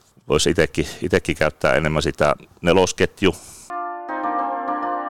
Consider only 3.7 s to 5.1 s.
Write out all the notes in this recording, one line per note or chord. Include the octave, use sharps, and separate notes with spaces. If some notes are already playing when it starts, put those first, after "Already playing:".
Already playing: D4 F4
C4 D#4
A#3 D4
C4
A#3 D4
D4 F4